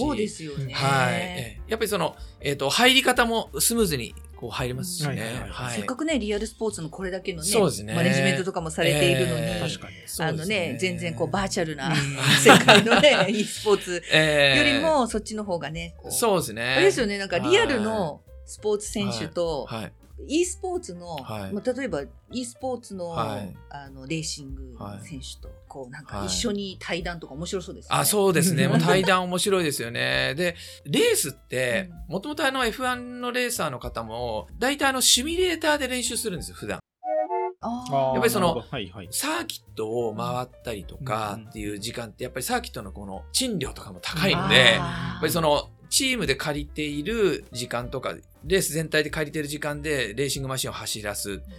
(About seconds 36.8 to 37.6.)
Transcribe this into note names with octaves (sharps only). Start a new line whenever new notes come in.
D#4 D#5 F#5
F#5
F#4 A#4 F5 A5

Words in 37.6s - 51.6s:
やっぱりそのはいはい。サーキットを回ったりとかっていう時間って、やっぱりサーキットのこの賃料とかも高いので、やっぱりそのチームで借りている時間とか、レース全体で借りている時間でレーシングマシンを走らす。